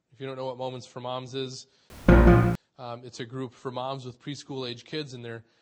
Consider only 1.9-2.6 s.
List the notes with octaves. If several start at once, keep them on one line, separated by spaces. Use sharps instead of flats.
A#1 A#2 F3
F3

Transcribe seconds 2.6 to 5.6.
um, it's a group for moms with preschool age kids, and their